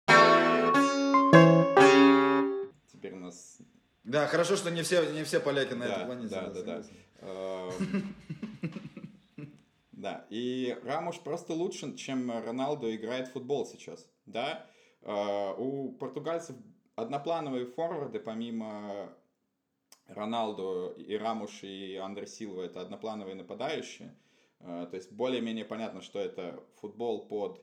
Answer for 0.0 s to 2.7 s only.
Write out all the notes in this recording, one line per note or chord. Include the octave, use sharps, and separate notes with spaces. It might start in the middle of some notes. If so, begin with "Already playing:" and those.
E2 A3 F#4
C#4
C6
E3 C5 C#5
C#3 C#4 G4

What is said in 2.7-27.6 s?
теперь у нас да, хорошо, что не все, не все поляки на да, этой планете. Да, да, да. Эм, да, и Рамуш просто лучше, чем Роналду играет в футбол сейчас. Да, э, у португальцев одноплановые форварды, помимо Роналду и Рамуш и Андре Силва это одноплановые нападающие. Э, то есть более-менее понятно, что это футбол под...